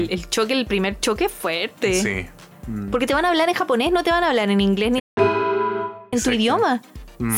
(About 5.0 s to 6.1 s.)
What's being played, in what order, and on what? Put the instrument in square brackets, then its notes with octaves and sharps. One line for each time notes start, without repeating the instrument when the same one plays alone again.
[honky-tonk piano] A2 G3 E4 G#4 B5 D#7